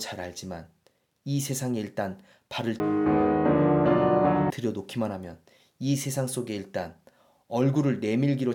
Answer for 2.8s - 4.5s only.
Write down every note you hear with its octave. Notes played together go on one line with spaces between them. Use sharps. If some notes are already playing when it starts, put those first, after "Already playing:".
Already playing: G#2 D#3 G#3
D#2 D#3 G#3 B3
D2 D3 F3 A#3 D4
B2 F#3 D4 F4
D#2 D3 F#3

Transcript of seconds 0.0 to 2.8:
잘 알지만 이 세상에 일단 발을